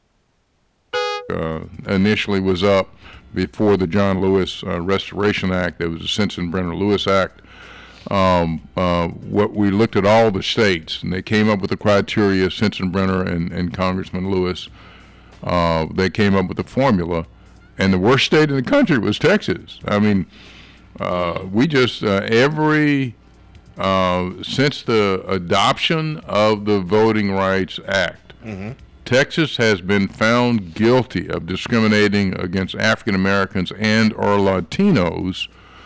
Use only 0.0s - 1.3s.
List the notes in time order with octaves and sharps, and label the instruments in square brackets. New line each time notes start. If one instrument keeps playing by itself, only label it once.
[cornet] G#4 [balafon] B4